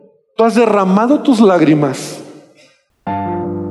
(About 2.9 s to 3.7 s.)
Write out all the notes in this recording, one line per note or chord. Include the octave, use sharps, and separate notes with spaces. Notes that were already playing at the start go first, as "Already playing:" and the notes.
G2 F5 A5
F3
G2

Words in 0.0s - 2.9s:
Tú has derramado tus lágrimas.